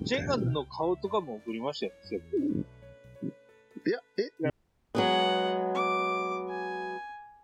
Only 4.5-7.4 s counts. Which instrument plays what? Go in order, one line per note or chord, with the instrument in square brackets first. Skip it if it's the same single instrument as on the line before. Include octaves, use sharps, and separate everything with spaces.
[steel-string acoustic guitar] F#3 G#3 B3 [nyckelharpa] G#4 F#5
[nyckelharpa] D6
G#5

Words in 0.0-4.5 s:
ジェガンの顔とかも送りましたよね。いや、え